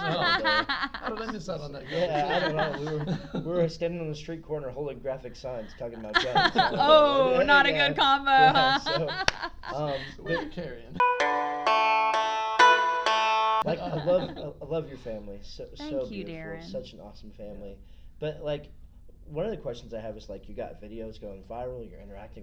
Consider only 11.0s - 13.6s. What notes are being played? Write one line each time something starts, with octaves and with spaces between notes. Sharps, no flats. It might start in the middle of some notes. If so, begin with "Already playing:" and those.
Already playing: B4
D3
A3
A3
A3 B4
A3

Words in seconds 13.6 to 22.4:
like I love I love your family. So Thank so you, beautiful. Darren. Such an awesome family. But like one of the questions I have is like you got videos going viral, you're interacting